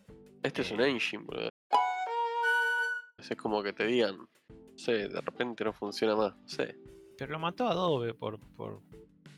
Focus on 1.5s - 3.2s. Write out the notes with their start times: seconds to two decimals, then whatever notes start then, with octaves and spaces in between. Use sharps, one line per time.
1.73 F#5 G#5 B5
2.09 A#4
2.43 F#6